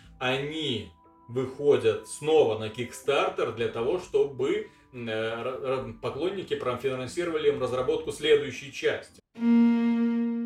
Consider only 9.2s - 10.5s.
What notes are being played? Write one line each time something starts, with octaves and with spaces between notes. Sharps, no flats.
A#3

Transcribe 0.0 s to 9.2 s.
они выходят снова на Kickstarter для того, чтобы э, поклонники профинансировали им разработку следующей части.